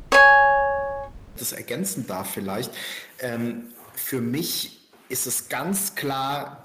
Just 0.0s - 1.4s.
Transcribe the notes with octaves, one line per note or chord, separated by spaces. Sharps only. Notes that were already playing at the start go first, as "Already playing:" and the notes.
C#5 G#5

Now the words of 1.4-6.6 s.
das ergänzen darf vielleicht, ähm, für mich ist es ganz klar